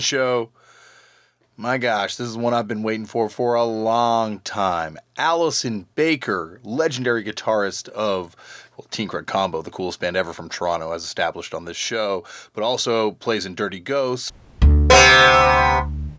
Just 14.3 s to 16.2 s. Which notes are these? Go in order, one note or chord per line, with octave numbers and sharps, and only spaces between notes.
D2
C3 B3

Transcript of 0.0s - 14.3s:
show, my gosh, this is one I've been waiting for for a long time. Allyson Baker, legendary guitarist of well, Teen Crud Combo, the coolest band ever from Toronto, as established on this show, but also plays in Dirty Ghosts,